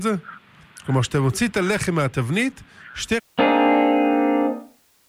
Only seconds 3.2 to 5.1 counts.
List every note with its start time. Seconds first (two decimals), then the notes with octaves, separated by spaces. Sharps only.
3.39 A#3 C4 D4 D#4 G#4